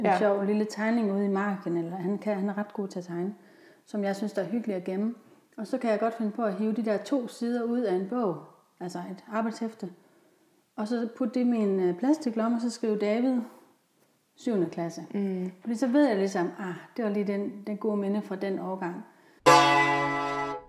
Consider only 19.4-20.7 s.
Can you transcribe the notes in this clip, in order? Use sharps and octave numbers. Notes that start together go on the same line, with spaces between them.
C#3 E4 B4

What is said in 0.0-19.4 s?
En Ja. sjov lille tegning ude i marken, eller han, kan, han er ret god til at tegne, som jeg synes, der er hyggeligt at gemme. Og så kan jeg godt finde på at hive de der to sider ud af en bog, altså et arbejdshæfte, og så putte det i min øh, plastiklomme, og så skrive David 7. klasse. Mm. Fordi så ved jeg ligesom, ah, det var lige den, den gode minde fra den årgang.